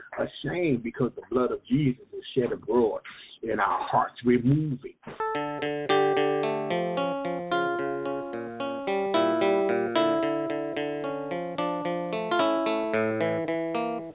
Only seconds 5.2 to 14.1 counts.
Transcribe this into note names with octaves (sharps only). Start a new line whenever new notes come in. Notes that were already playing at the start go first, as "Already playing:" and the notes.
Already playing: A4
D3
D3
D3 G4
D3
A3
F3
C#4
F3
C#3 F4
C#3
C#4
A#2
C#4
G3
A#2 E4
G3
A#2
D3 E4
D3
D3
D3
C#4
F3
F3 D4
F3
A3
F4
C#4 E4
A3
A2
E3
E3
A#3